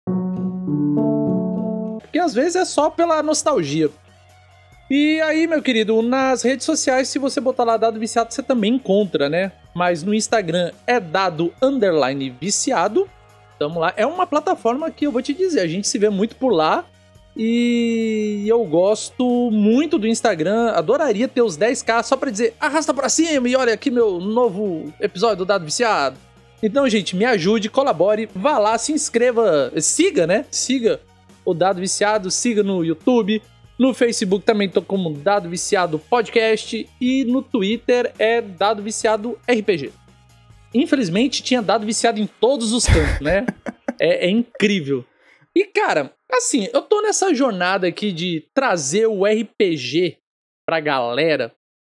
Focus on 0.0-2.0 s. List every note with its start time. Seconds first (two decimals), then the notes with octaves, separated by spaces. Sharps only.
0.07 F#3
0.37 F#3
0.67 D3
0.97 A3
1.27 F#3
1.56 A3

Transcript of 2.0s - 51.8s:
Porque às vezes é só pela nostalgia. E aí, meu querido, nas redes sociais, se você botar lá Dado Viciado, você também encontra, né? Mas no Instagram é dado underline viciado. Tamo lá. É uma plataforma que eu vou te dizer, a gente se vê muito por lá. E eu gosto muito do Instagram, adoraria ter os 10k só pra dizer arrasta pra cima e olha aqui meu novo episódio do Dado Viciado. Então, gente, me ajude, colabore, vá lá, se inscreva, siga, né? Siga o Dado Viciado, siga no YouTube, no Facebook também tô como Dado Viciado Podcast e no Twitter é Dado Viciado RPG. Infelizmente tinha Dado Viciado em todos os cantos, né? é, é incrível. E cara, assim, eu tô nessa jornada aqui de trazer o RPG pra galera